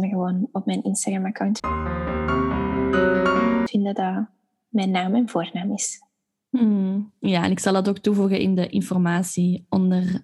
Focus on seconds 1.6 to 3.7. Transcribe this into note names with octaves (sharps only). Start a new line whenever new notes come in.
D#2 C6 D#6
F3
D#2
C3 C#6 F6
C2
C3
F#3 D#6 F#6
F#3
C#6 F6
A#3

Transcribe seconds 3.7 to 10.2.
vinden dat mijn naam en voornaam is. Hmm. Ja, en ik zal dat ook toevoegen in de informatie onder,